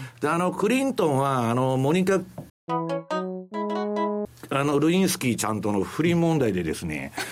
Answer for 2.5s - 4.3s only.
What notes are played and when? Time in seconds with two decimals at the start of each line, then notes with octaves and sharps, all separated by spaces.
2.68 E3 B3
2.89 C#4
3.11 F#3 D#4
3.53 G#3 E4
3.70 E4
3.75 F#4
3.96 E4